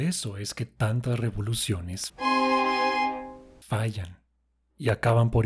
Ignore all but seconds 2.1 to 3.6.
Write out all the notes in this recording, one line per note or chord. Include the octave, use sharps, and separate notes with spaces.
C4 D#4 G4 G#5 C6
G#5 C6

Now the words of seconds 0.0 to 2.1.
eso es que tantas revoluciones